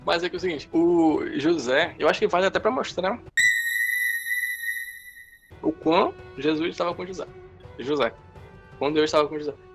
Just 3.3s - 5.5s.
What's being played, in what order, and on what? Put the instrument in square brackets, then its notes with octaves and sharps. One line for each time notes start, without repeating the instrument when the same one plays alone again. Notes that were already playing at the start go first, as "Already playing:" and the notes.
[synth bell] A#6 B6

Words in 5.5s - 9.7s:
o quão Jesus estava com José. José. Quando Deus estava com José.